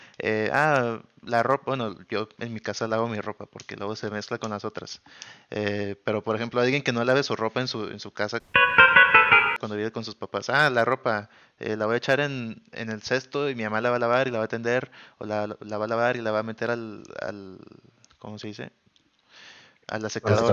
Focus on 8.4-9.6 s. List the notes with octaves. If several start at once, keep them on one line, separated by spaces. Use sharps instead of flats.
B4 C#5
A#4 C5
B4 C#5
A4 B4
G#4 A#4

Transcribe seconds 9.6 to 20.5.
cuando vive con sus papás, ah, la ropa, eh, la voy a echar en, en el cesto y mi mamá la va a lavar y la va a tender, o la, la va a lavar y la va a meter al, al ¿cómo se dice? A la secadora.